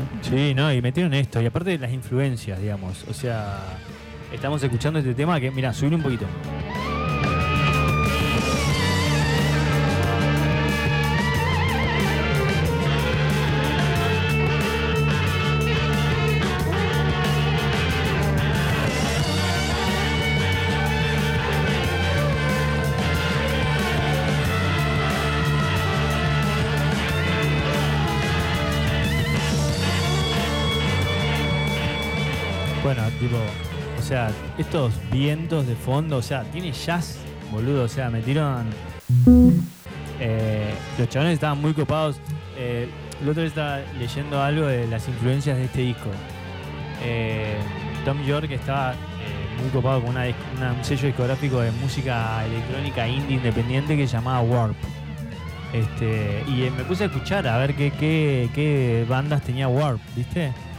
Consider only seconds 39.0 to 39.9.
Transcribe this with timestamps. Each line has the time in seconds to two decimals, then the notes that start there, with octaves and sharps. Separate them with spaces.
39.10 B2
39.27 D2 B3
39.44 D3 F3